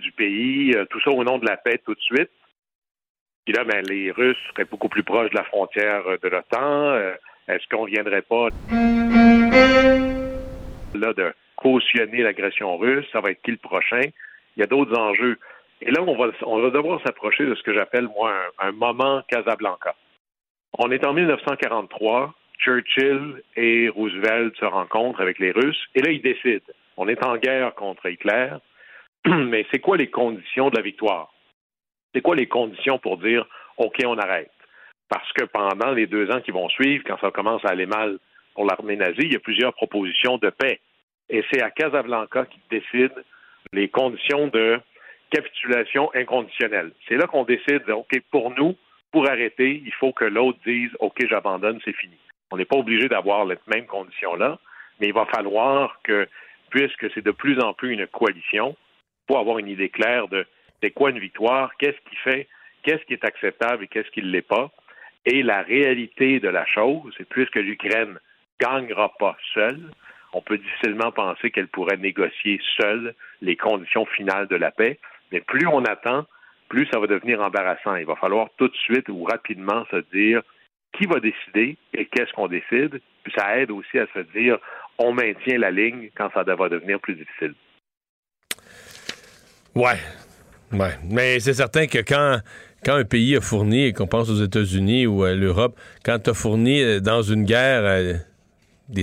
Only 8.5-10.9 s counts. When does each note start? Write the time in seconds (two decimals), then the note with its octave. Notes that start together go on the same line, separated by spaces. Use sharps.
8.69 A#3
9.10 A#3
9.50 C4